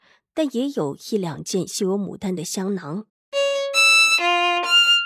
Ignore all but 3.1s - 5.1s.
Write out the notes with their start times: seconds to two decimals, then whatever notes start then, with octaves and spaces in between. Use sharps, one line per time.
3.34 C#5
3.74 E6
4.20 F4
4.65 F6